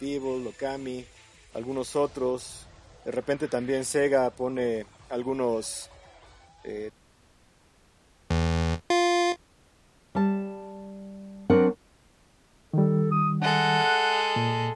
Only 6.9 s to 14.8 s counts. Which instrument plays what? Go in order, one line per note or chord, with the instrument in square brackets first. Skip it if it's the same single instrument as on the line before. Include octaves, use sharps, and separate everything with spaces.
[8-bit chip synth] E2
F4
[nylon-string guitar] G3 A5
F#3 C4 D4 A#4 F#5
[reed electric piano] D#3 G3 [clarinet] A4
[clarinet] D#6
[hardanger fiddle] G#3 A4 [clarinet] F#5
[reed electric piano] F#6
A#2